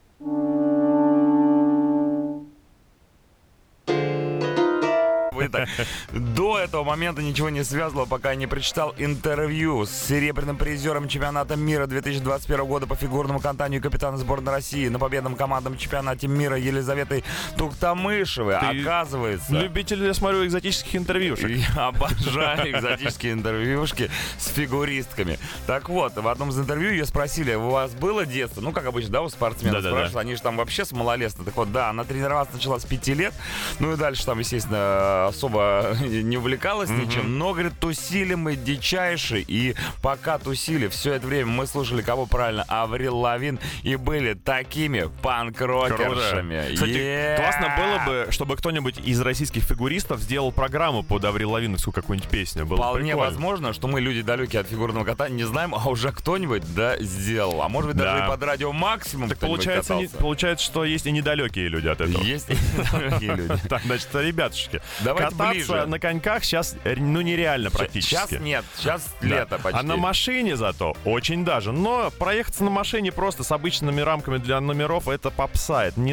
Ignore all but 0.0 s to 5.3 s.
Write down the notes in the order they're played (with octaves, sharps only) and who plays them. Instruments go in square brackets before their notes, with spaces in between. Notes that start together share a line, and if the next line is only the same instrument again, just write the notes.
[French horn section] D3 C#4 D4
[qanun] D3 F3 G#3 C5
B4 C#5 D#5
D#4 F4
E4 A#4 D5 E5